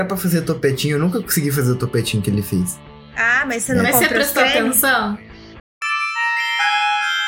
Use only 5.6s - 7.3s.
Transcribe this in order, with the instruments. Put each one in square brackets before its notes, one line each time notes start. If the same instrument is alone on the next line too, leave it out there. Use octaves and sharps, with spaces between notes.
[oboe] D6 [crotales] E6 A6 E7
[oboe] A#5
[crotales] C7 D7 G7
[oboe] G#5 [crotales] E6 F#6 C7
[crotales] F6 G6 G7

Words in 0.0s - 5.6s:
pra fazer topetinho. Eu nunca consegui fazer o topetinho que ele fez. Ah, mas você não Mas você comprou os prestou atenção?